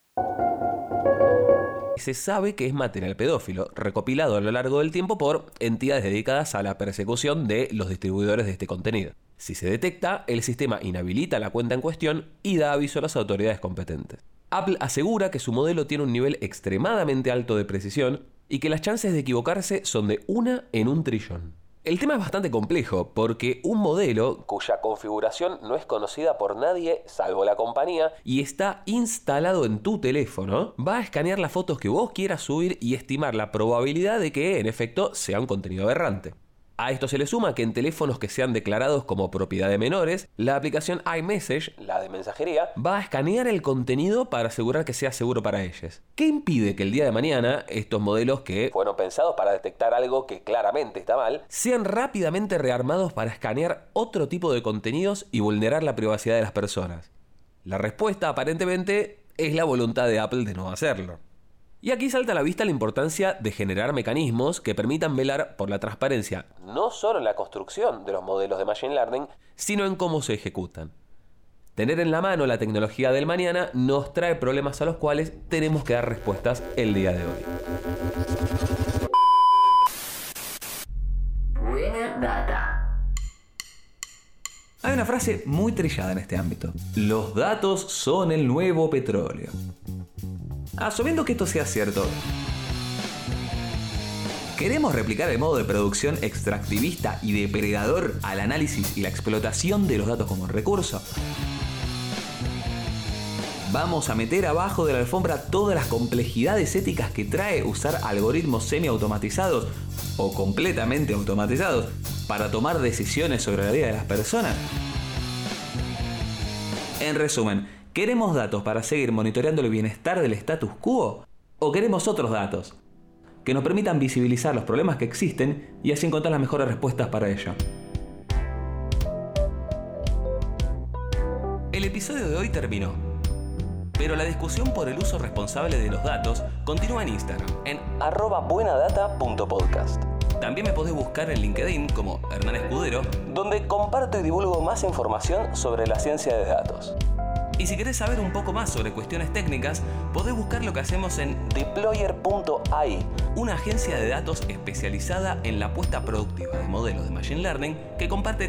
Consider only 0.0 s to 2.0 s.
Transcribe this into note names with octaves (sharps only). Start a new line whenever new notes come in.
F#5
F5
F5
F5
C#5
C#5
B4
C#5